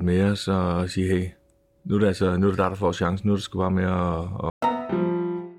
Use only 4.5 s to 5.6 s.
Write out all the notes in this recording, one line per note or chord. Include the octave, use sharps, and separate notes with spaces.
B3 E5 A#5
F3 G3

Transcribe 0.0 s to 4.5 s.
med os og sige, hey, nu er det, altså, nu er det der, der får chancen. Nu er det sgu bare med at,